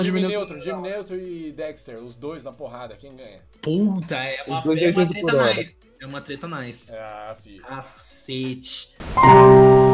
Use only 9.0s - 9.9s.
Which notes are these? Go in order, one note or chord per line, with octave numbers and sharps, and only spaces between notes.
C6
C3 G3 A#5